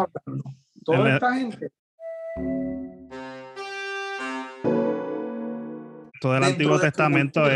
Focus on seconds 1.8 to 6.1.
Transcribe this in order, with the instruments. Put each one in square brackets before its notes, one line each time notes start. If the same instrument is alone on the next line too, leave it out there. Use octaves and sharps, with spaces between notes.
[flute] E5
[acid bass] D2 [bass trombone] F#3 [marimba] C4
[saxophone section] C3
G4
C3
[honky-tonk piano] D#3 F#3 A#3 C#4 A4 B4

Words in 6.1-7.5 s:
Todo el Antiguo tu Testamento cultura.